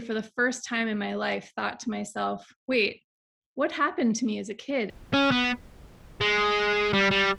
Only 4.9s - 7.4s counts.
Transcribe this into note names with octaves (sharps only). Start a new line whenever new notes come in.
C#4
B3
G#3
G3
G3